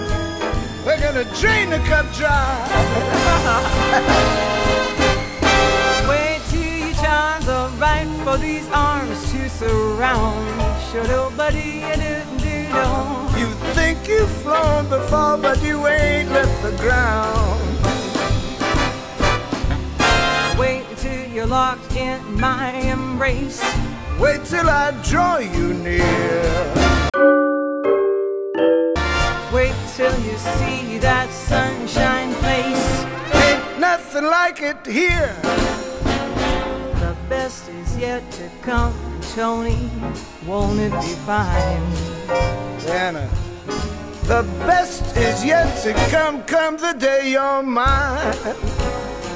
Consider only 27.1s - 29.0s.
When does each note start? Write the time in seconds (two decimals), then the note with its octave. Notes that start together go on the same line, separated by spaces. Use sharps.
27.14 D4 F#4 C#5 D6 F#6
27.84 G4 A#4 D5
28.55 E4 B4 D5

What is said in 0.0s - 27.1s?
We're gonna drain the cup dry. Wait till your charms are right for these arms to surround. Sure, buddy, do do do. Think you've flown before, but you ain't left the ground. Wait till you're locked in my embrace. Wait till I draw you near.